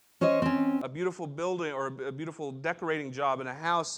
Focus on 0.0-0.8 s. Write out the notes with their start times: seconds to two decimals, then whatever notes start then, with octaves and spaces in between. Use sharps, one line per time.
0.21 C#4 C5 C#5 D#5
0.42 C4 C#4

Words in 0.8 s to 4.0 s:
a beautiful building or a beautiful decorating job in a house